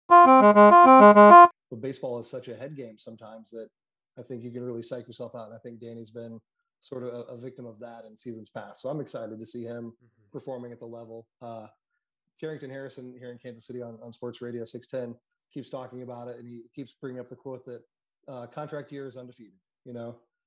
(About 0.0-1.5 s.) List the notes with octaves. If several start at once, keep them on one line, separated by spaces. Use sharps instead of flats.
F4
C4
G#3
G#3
F4
C4
G#3
G#3
F4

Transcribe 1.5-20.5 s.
but baseball is such a head game sometimes that I think you can really psych yourself out. And I think Danny's been sort of a, a victim of that in seasons past. So I'm excited to see him Mhm. performing at the level. Uh, Carrington Harrison here in Kansas City on, on Sports Radio 610 keeps talking about it, and he keeps bringing up the quote that uh, contract year is undefeated. You know,